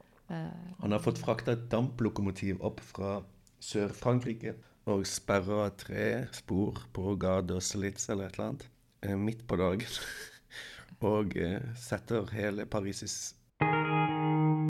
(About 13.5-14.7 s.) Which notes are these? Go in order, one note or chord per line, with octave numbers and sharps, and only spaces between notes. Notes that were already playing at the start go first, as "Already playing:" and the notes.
D#3 G#4
A#4
G#4
D#3